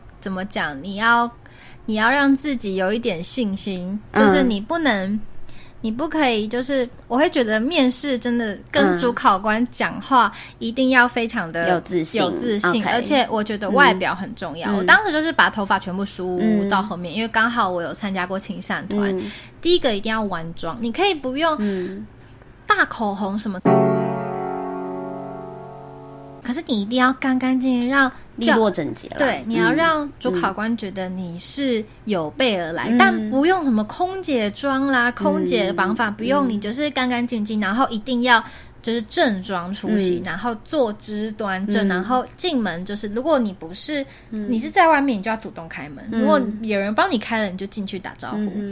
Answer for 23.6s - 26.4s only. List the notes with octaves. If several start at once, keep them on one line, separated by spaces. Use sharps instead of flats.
C#3 F#3 A3 F#4 G4